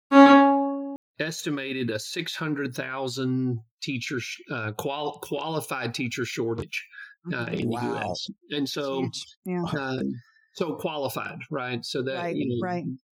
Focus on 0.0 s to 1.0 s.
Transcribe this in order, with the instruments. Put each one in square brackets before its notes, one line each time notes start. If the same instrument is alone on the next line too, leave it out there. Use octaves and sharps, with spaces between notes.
[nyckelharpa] C#4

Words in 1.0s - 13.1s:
estimated a 600,000 teacher, sh- uh, qual- qualified teacher shortage uh, in Wow. the U.S. And so, Yeah. uh, so qualified, right? So that Right, you know, right.